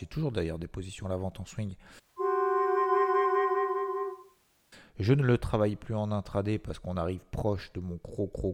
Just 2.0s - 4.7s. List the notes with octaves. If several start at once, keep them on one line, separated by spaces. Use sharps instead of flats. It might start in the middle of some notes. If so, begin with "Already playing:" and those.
F#4 G4 C6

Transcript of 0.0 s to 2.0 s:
J'ai toujours d'ailleurs des positions à la vente en swing.